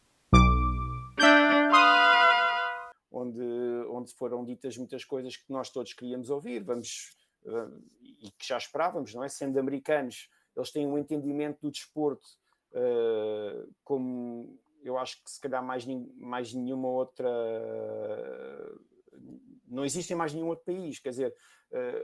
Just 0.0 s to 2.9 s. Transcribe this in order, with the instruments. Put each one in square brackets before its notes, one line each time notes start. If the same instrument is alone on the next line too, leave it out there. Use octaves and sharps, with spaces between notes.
[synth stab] B1 D6
[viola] D4 [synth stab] E5 G6
[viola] B4 F5 [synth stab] C6 D#6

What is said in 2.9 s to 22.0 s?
onde, onde foram ditas muitas coisas que nós todos queríamos ouvir, vamos, uh, e que já esperávamos, não é? Sendo americanos, eles têm um entendimento do desporto uh, como eu acho que se calhar mais, mais nenhuma outra. Não existe em mais nenhum outro país, quer dizer,